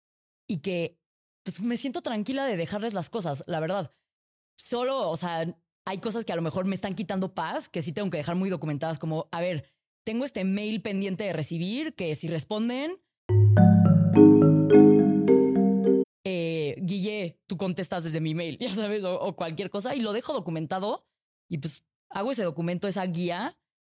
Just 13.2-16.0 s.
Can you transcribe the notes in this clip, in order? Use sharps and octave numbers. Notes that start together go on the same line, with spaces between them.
G#2
F3 G#3
D#3
G#3 C4 D#4 G#4
D#3
G#3 C4 D#4 G#4
G3
C4 G4 A#4
G3
C4 G4 A#4